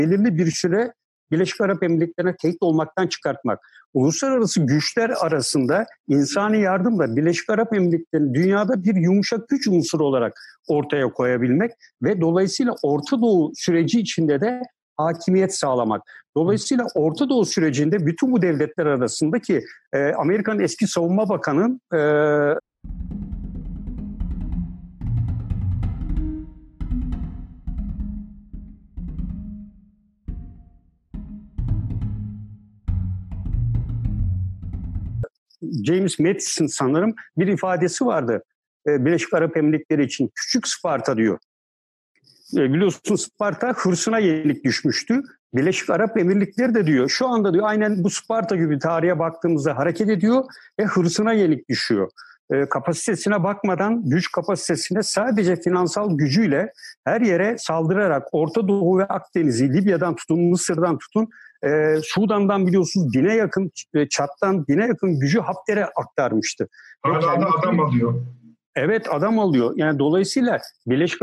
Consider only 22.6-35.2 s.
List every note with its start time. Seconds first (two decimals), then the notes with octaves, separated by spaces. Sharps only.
22.84 F#3
22.89 F3
23.00 F#3
23.11 G#3
23.22 A#3
23.32 G#3
23.44 F#3
23.55 D#3
23.65 F#3
23.76 G#3
23.87 A#3
23.98 G#3
24.20 F#3
24.31 F3
24.41 D#3
24.52 F3
25.01 G#2
25.06 A#2
25.17 F#2
25.28 F#2
25.40 F2
25.50 F2
25.61 F#2
25.71 B2
25.83 A#3
26.01 D#4
26.09 D4
26.17 D#4
26.80 D4
26.91 B3
27.01 D3
27.12 A#3
27.23 B3
27.67 A#3
27.78 G#3
27.89 F#3
28.00 G#3
28.53 G#3
28.97 F3
29.08 D#3
29.18 F#3
29.29 G#3
30.28 A#3
31.14 G#3
31.58 B2
31.68 G#2
31.90 F#2
32.01 G#2
32.88 F#2
33.31 F#2
33.45 B2
33.53 A#2
33.75 B2
33.89 A#2
34.05 G#2
34.19 F#2
34.62 F#2
34.73 F2
34.84 F#2
34.95 G#2
35.06 A#2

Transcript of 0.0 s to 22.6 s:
belirli bir süre Birleşik Arap Emirlikleri'ne tehdit olmaktan çıkartmak. Uluslararası güçler arasında insani yardımla Birleşik Arap Emirlikleri'ni dünyada bir yumuşak güç unsuru olarak ortaya koyabilmek ve dolayısıyla Orta Doğu süreci içinde de hakimiyet sağlamak. Dolayısıyla Orta Doğu sürecinde bütün bu devletler arasındaki e, Amerika'nın eski savunma bakanı e,